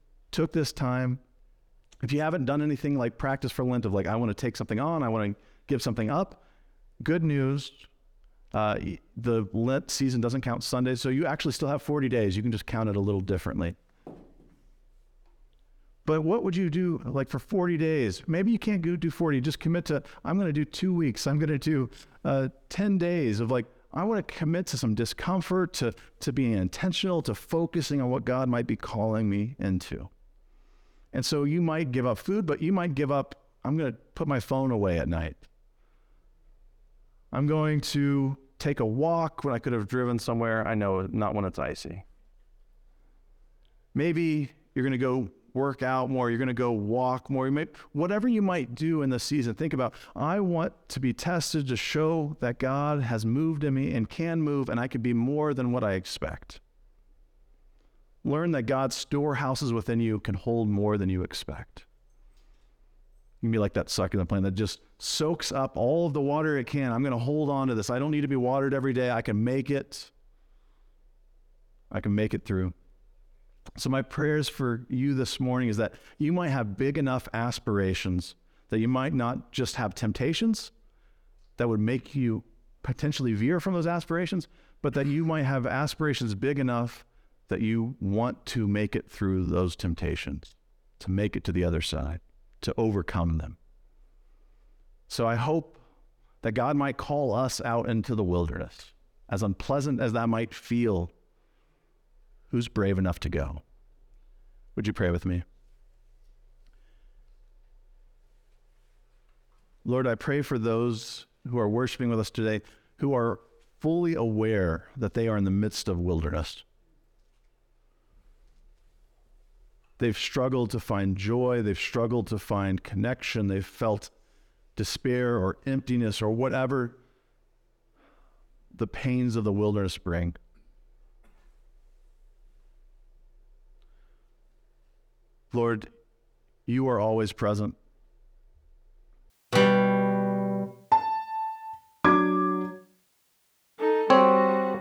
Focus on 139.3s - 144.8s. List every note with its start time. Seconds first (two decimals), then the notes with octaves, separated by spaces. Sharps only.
139.53 B2 G3
140.92 A5
142.04 F#3 D4 D6 G#6
143.79 D#4 A4
144.10 G3 C4 F#4 C#5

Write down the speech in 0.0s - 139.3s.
took this time? If you haven't done anything like practice for Lent, of like, I want to take something on, I want to give something up, good news uh, the Lent season doesn't count Sundays, so you actually still have 40 days. You can just count it a little differently. But what would you do like for 40 days? Maybe you can't go do 40. Just commit to, I'm going to do two weeks. I'm going to do uh, 10 days of like, I want to commit to some discomfort, to, to being intentional, to focusing on what God might be calling me into. And so you might give up food, but you might give up, I'm going to put my phone away at night. I'm going to take a walk when I could have driven somewhere. I know, not when it's icy. Maybe you're going to go work out more. You're going to go walk more. You may, whatever you might do in the season, think about I want to be tested to show that God has moved in me and can move, and I can be more than what I expect. Learn that God's storehouses within you can hold more than you expect. You can be like that succulent plant that just soaks up all of the water it can. I'm going to hold on to this. I don't need to be watered every day. I can make it. I can make it through. So, my prayers for you this morning is that you might have big enough aspirations that you might not just have temptations that would make you potentially veer from those aspirations, but that you might have aspirations big enough that you want to make it through those temptations, to make it to the other side to overcome them. So I hope that God might call us out into the wilderness, as unpleasant as that might feel. Who's brave enough to go? Would you pray with me? Lord, I pray for those who are worshiping with us today who are fully aware that they are in the midst of wilderness. They've struggled to find joy. They've struggled to find connection. They've felt despair or emptiness or whatever the pains of the wilderness bring. Lord, you are always present.